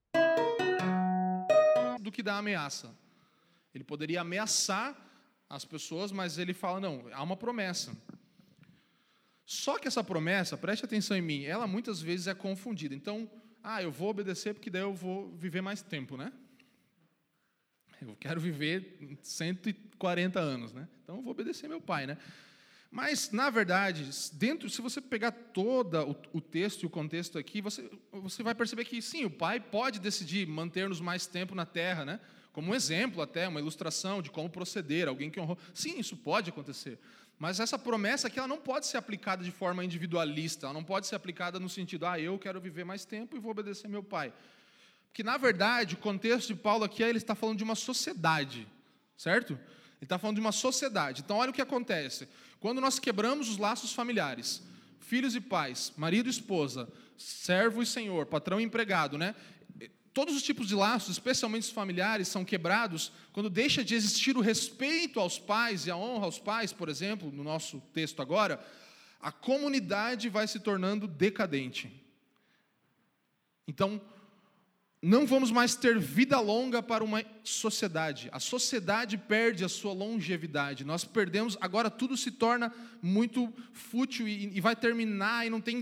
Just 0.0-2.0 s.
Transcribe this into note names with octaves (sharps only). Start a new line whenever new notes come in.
E4
A#4
F#4
F#3
D#5
B3